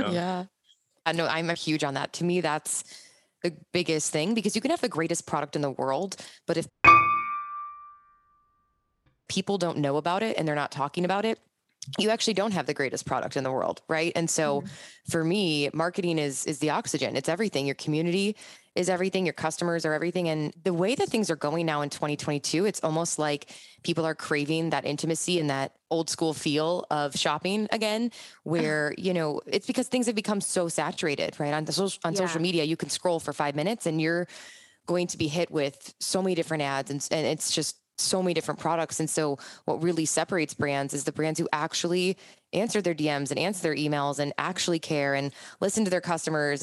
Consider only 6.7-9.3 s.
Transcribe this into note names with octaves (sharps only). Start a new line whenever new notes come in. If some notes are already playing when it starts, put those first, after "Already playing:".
D6 C#7 D#7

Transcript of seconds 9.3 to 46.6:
people don't know about it and they're not talking about it, you actually don't have the greatest product in the world right? And so mm-hmm. for me marketing is is the oxygen. It's everything. Your community is everything. Your customers are everything. And the way that things are going now in 2022 it's almost like people are craving that intimacy and that old school feel of shopping again where you know it's because things have become so saturated right? On the social on yeah. social media you can scroll for 5 minutes and you're going to be hit with so many different ads. And, and it's just so many different products. And so, what really separates brands is the brands who actually answer their DMs and answer their emails and actually care and listen to their customers